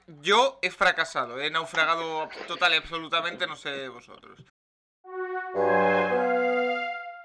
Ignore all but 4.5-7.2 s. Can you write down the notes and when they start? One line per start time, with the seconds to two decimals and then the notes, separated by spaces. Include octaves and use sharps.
5.04 F#4
5.55 G2 F#3 C5 G#5
6.10 B3 F5